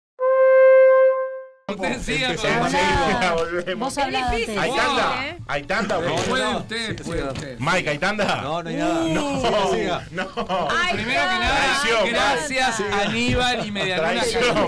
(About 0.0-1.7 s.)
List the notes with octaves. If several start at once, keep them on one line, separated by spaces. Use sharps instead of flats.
C5